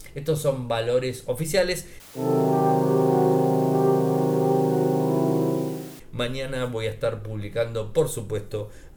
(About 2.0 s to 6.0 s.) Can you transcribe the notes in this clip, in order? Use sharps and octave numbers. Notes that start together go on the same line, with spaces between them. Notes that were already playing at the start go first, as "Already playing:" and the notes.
C3 D#3 F#3 A4
G4
G4
F#4
G4
F#4
G4
F#4
E4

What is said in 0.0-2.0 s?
Estos son valores oficiales.